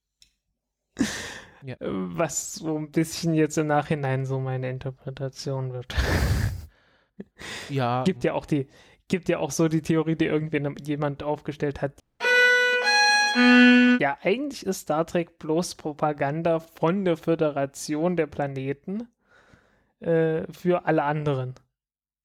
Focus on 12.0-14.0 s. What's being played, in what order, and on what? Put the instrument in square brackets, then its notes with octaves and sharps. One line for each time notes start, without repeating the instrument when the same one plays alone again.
[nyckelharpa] B4
G#5
B3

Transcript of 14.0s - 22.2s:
Ja, eigentlich ist Star Trek bloß Propaganda von der Föderation der Planeten äh, für alle anderen.